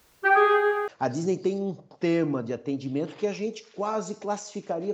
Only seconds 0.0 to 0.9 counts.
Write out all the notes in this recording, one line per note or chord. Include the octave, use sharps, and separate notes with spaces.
G4
G5
G#4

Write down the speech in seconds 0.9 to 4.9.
A Disney tem um tema de atendimento que a gente quase classificaria